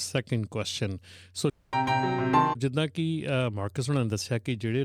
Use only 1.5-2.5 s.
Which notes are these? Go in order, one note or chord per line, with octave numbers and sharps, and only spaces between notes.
C3 G5 A#5
C3 G5 A#5
F#3
C3
D#3 A5 C6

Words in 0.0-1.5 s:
second question. So,